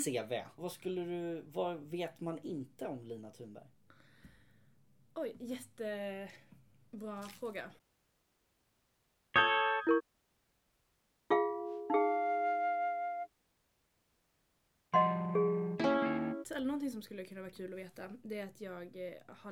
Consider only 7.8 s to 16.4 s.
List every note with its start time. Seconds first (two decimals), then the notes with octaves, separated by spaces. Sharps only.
9.36 A4 C#5 D#6 G6 G#6
9.87 E4 A#4 C#6
11.30 F4 G#4 F5
11.90 D#4 G#4 F5
14.94 F3 G3 D#5 F#5 C6
15.35 G#4
15.80 A#3 C#4 E4 G4
16.02 A#3 D#4